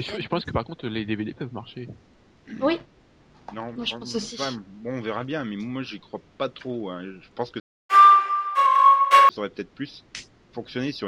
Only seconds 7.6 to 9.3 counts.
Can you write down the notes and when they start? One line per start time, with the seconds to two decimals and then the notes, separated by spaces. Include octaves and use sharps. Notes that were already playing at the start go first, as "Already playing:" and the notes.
7.92 D6
8.56 C#6
8.66 C6
8.76 C#6
9.12 C#6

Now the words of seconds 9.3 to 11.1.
ça aurait peut-être plus. fonctionner sur